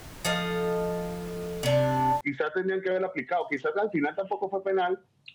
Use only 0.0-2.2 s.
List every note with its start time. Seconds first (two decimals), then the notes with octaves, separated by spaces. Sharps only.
0.25 F3 A4 D#5 F5
1.63 C3 D4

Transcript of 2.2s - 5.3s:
Quizás tenían que haber aplicado, quizás al final tampoco fue penal,